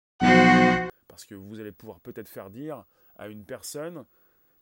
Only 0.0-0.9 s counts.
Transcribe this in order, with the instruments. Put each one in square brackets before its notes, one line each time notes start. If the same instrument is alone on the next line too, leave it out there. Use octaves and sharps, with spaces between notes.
[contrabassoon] B1 [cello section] F3 F#4 C5 [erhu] F#5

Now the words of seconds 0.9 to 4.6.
Parce que vous allez pouvoir peut-être faire dire à une personne